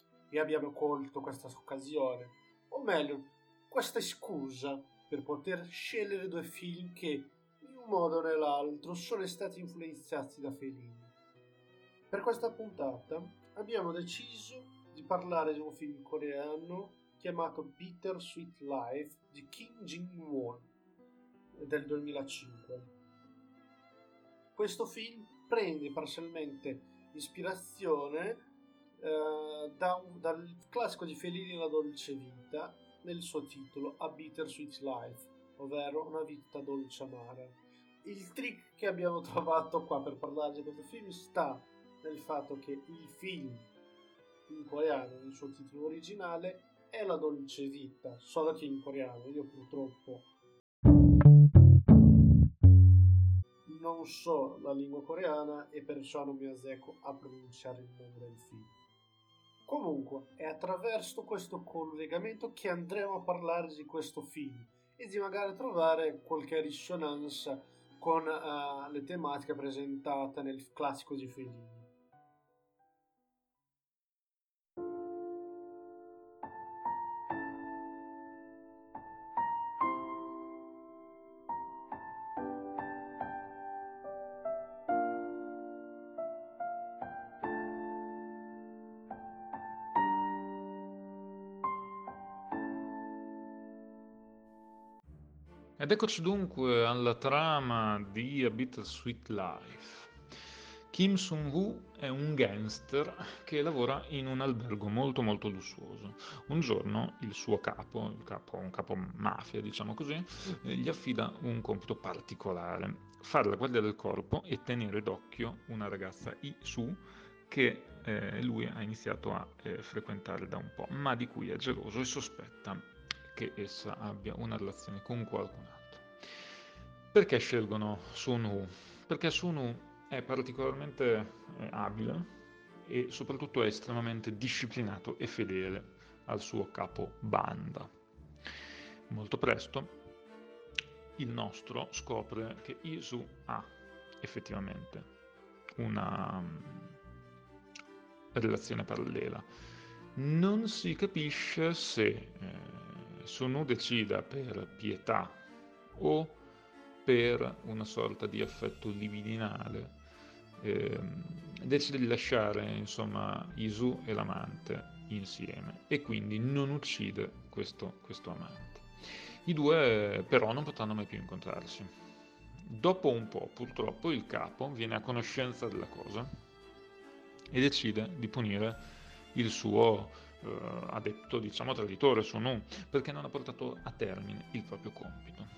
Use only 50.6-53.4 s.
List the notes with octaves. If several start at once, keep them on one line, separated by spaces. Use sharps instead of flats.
D1 C2 F2 D4
D3
F#2 C3
D1 E2 C#3 A3
F#2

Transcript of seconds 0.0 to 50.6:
e abbiamo colto questa occasione, o meglio, questa scusa per poter scegliere due film che modo o nell'altro sono stati influenzati da Fellini. Per questa puntata abbiamo deciso di parlare di un film coreano chiamato Bitter Sweet Life di Kim Jin-won del 2005. Questo film prende parzialmente ispirazione eh, da dal classico di Fellini La dolce vita nel suo titolo A Bitter Sweet Life, ovvero una vita dolce amara il trick che abbiamo trovato qua per parlare di questo film sta nel fatto che il film in coreano, nel suo titolo originale, è La dolce vita, solo che in coreano. Io purtroppo